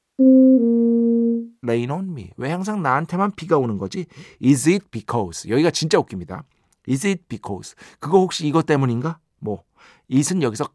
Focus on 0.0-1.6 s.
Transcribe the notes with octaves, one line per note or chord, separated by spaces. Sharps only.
C4
A#3